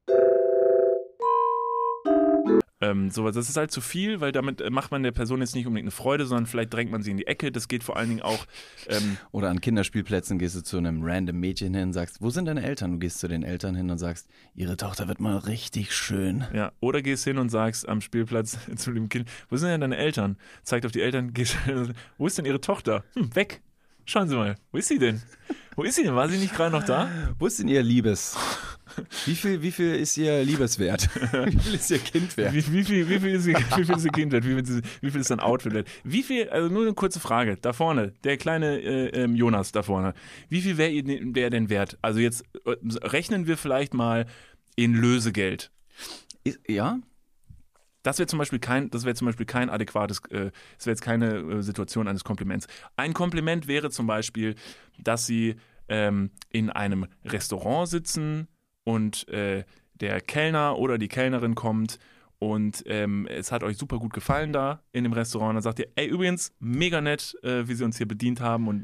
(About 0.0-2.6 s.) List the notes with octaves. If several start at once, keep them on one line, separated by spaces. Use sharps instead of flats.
F#4 G4 B4 C5 E5
A#4 B5 C6
D4 D#4 G4 E5 F5
G#3 B3 E4 F#4 G#4 A4